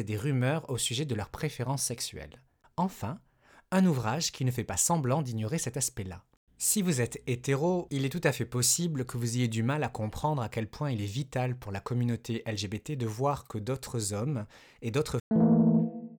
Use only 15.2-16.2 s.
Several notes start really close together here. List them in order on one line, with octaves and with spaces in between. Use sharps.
A3 E3 A#3